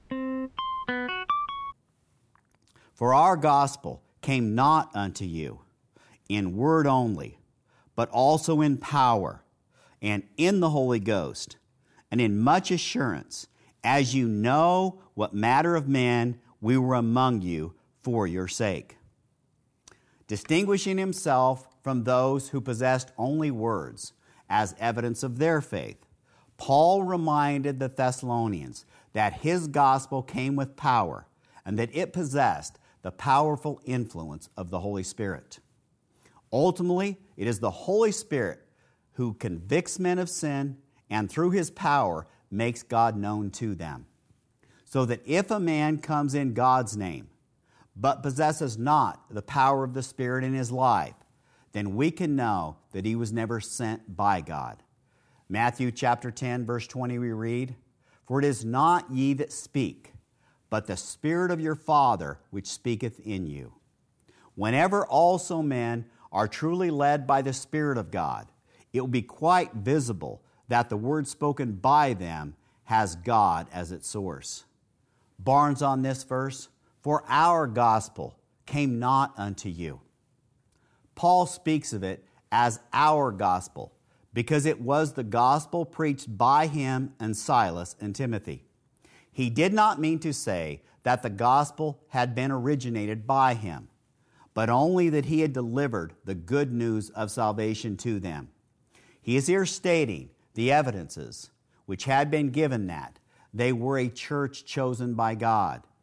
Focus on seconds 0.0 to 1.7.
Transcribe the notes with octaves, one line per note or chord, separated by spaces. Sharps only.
C4
C6
B3
F#4
D6
C#6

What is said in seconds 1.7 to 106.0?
For our gospel came not unto you in word only but also in power and in the Holy Ghost and in much assurance as you know what matter of man we were among you for your sake. Distinguishing himself from those who possessed only words as evidence of their faith, Paul reminded the Thessalonians that his gospel came with power and that it possessed the powerful influence of the Holy Spirit. Ultimately, it is the Holy Spirit who convicts men of sin and through his power makes God known to them. So that if a man comes in God's name, but possesses not the power of the Spirit in his life, then we can know that he was never sent by God. Matthew chapter 10, verse 20, we read, For it is not ye that speak, but the Spirit of your Father which speaketh in you. Whenever also men are truly led by the Spirit of God, it will be quite visible that the word spoken by them has God as its source. Barnes on this verse, for our gospel came not unto you. Paul speaks of it as our gospel because it was the gospel preached by him and Silas and Timothy. He did not mean to say that the gospel had been originated by him, but only that he had delivered the good news of salvation to them. He is here stating the evidences which had been given that they were a church chosen by God.